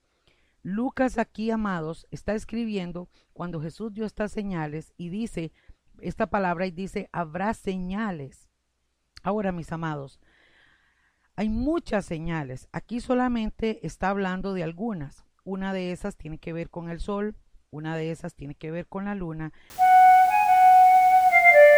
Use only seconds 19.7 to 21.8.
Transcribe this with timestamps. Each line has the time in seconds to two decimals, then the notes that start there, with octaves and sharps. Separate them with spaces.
19.78 F#5
20.28 G#5
20.46 F#5
21.30 F5
21.41 F5
21.52 D5